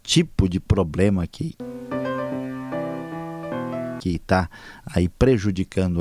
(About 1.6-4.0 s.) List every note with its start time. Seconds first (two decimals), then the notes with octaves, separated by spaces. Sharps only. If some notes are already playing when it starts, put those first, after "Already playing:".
Already playing: C3 B3
1.91 C3 D5
2.05 C5
2.18 D5
2.32 C3
2.72 E3 D5
3.12 E3
3.43 D5
3.52 B2 C5
3.72 E5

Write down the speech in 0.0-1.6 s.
tipo de problema que